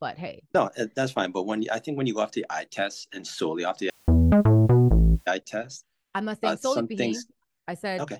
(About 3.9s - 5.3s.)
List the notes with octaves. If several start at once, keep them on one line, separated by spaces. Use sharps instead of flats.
E2
G#3
A2
B2
A1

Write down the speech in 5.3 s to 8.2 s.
eye test, I'm not uh, saying solely some things. I said Okay.